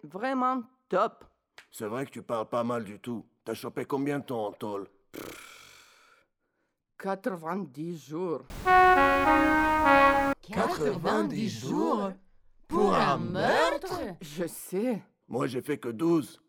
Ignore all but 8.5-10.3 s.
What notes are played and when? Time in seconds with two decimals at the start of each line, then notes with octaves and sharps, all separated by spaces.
8.67 F#4
8.96 C#4
9.26 D#4
9.84 C#4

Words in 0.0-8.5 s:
Vraiment top. C'est vrai que tu parles pas mal du tout. T'as chopé combien de temps en tôle 90 jours.